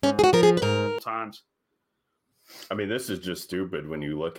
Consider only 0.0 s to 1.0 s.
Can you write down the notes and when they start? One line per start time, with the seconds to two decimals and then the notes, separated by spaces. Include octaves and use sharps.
0.03 G#2 C#4
0.19 G#4
0.24 F#4
0.33 F3 A#4
0.43 G#4
0.57 B4
0.62 G#2 A#4